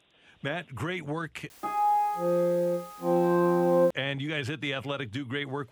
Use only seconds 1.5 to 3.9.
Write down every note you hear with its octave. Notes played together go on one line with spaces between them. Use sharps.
G#4
F3
F3 C4